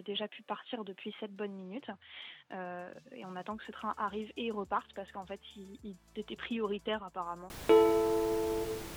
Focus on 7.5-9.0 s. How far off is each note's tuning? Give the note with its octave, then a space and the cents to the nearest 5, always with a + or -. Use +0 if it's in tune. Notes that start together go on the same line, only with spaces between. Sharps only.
E4 +30 A4 +0